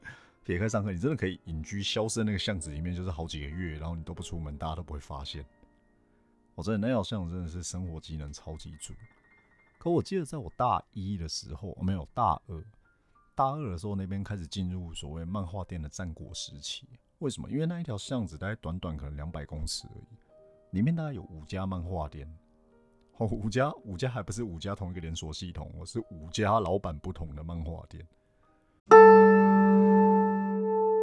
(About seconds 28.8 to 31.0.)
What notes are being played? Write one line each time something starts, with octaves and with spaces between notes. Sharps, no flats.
G3 A4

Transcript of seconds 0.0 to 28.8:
撇开上课，你真的可以隐居，消失在那个巷子里面，就是好几个月，然后你都不出门，大家都不会发现。我真的那条巷子真的是生活技能超级足。可我记得在我大一的时候，没有大二，大二的时候那边开始进入所谓漫画店的战国时期。为什么？因为那一条巷子大概短短可能两百公尺而已，里面大概有五家漫画店，哦，五家五家还不是五家同一个连锁系统，我是五家老板不同的漫画店。